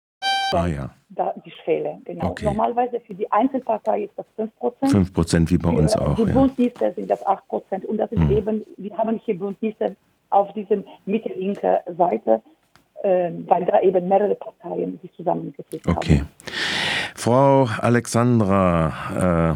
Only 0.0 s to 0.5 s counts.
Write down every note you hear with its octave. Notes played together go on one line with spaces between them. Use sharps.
G5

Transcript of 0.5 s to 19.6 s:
ah, ja. die Schwelle. Genau. Okay. Normalerweise für die Einzelpartei ist das 5 Prozent. 5 Prozent wie bei die, uns auch. Die ja. Bündnisse sind das 8 Prozent. Und das ist mhm. eben, wir haben hier Bündnisse auf diesem mittellinken Seite, äh, weil da eben mehrere Parteien sich zusammengesetzt okay. haben. Okay. Frau Alexandra,